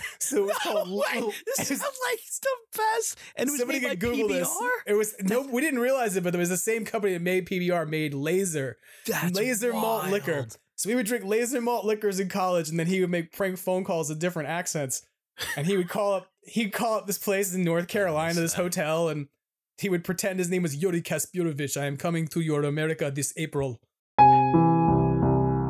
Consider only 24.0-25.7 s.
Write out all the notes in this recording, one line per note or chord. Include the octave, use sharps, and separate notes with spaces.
C3 G#5
E3
C2
C2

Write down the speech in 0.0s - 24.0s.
So it was called Wait, this sounds like the best. And it was Somebody made by could Google PBR? this. It was no, we didn't realize it, but it was the same company that made PBR made Laser, That's Laser malt liquor. So we would drink Laser malt liquors in college, and then he would make prank phone calls in different accents, and he would call up he'd call up this place in North Carolina, this hotel, and he would pretend his name was Yuri Kaspirovich. I am coming to your America this April,